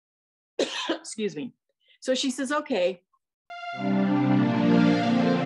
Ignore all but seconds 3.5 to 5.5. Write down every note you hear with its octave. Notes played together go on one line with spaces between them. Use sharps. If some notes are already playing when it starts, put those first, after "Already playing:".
Already playing: F5
C3 G3 D4
A#2 F3 A#3 D4
F5
D3 F3 C4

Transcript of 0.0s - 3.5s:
Excuse me. So she says, okay.